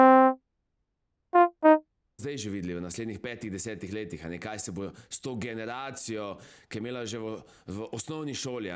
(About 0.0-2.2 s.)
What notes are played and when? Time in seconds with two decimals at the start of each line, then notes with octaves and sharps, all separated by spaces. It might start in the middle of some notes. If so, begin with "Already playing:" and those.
Already playing: C4
1.34 F4
1.64 D#4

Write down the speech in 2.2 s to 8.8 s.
zdaj že videli v naslednjih petih, desetih letih, ne, kaj se bo s to generacijo, ki je imela že v, v osnovni šoli